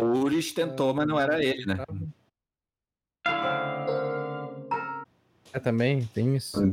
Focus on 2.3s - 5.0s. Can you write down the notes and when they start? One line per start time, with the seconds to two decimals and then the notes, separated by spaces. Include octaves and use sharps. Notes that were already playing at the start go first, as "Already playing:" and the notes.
3.26 D3 A3 E4 F5
3.42 C#3 C4 D5
3.87 A#4 C5
4.71 A4 A#4 A#5